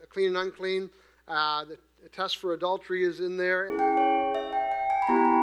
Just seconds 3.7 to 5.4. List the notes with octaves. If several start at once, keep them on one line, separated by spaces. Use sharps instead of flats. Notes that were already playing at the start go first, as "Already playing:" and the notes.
Already playing: C#4 E4 G#4
G5
C#5
E5
G5
G5
G#5
B5
B3 E4 G4 A#5
G5
G#5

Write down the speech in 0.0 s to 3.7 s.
Clean and unclean. Uh, the test for adultery is in there.